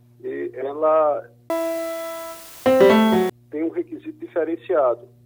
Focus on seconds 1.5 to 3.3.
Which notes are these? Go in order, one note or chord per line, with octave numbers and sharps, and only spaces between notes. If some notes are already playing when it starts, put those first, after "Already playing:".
Already playing: E4
C4
G3
A3
F#3